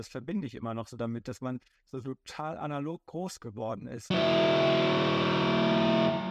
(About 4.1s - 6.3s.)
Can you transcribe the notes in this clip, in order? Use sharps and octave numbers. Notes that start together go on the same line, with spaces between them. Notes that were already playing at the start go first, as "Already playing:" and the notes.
F#3 E4